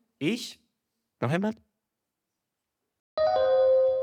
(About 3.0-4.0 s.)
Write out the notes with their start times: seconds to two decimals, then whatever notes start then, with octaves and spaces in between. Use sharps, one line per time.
3.18 D#5
3.27 F#5
3.36 C5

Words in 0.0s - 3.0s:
ich. Noch jemand?